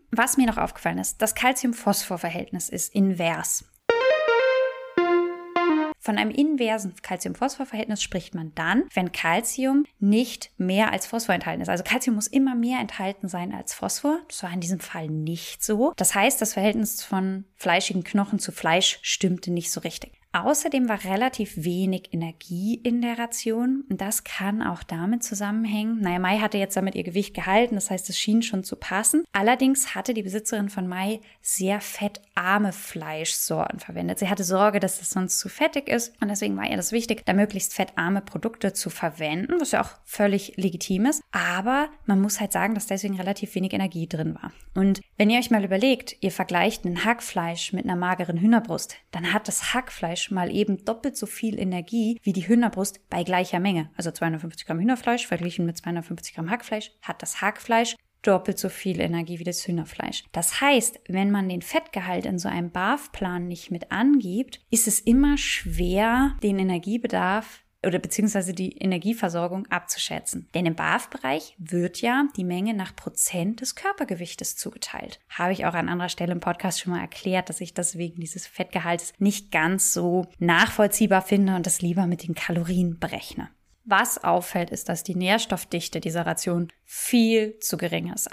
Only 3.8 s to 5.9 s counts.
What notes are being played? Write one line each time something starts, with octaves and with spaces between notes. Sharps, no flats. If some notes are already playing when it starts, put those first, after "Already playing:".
A#4
C5
D#5
A#4
C5
F4
F4
D#4